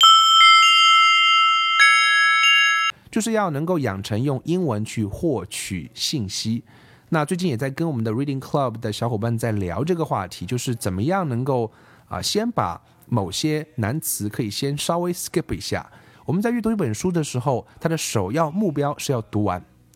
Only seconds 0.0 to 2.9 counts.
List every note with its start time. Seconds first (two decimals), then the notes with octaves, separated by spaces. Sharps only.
0.01 E6 G7
0.41 C7
0.63 F7
1.80 G#6 C#7
2.43 F7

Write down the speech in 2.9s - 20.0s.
就是要能够养成用英文去获取信息。那最近也在跟我们的 Reading Club 的小伙伴在聊这个话题，就是怎么样能够 啊，先把某些难词可以先稍微 skip 一下。我们在阅读一本书的时候，它的首要目标是要读完，